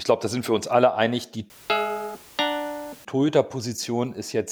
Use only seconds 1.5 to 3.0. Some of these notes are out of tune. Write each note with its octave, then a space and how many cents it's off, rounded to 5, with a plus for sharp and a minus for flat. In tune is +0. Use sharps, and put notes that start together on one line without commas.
G#3 -5 G#4 +25 E5 +25
D4 +0 F#5 +0 A#5 +0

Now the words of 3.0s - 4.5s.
Torhüter-Position ist jetzt